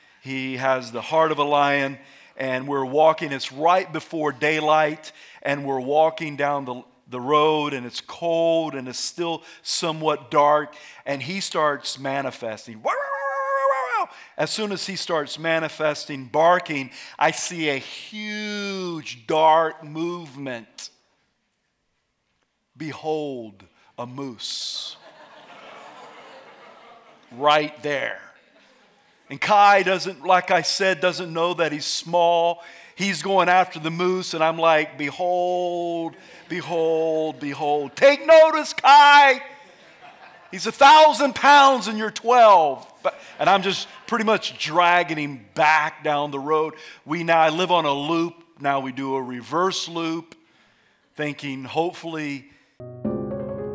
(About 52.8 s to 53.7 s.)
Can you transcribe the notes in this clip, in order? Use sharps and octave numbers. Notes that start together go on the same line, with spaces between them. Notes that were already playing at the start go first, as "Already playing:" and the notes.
Already playing: B2 D#5
C#2 B2 G#3 C4 D5
C#5
C5
C#5
G#4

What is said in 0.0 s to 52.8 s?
He has the heart of a lion. And we're walking, it's right before daylight, and we're walking down the the road and it's cold and it's still somewhat dark, and he starts manifesting. As soon as he starts manifesting, barking, I see a huge dark movement. Behold, a moose. right there. And Kai doesn't, like I said, doesn't know that he's small. He's going after the moose, and I'm like, Behold, behold, behold. Take notice, Kai. He's a thousand pounds and you're 12. But, and I'm just pretty much dragging him back down the road. We now I live on a loop. Now we do a reverse loop, thinking hopefully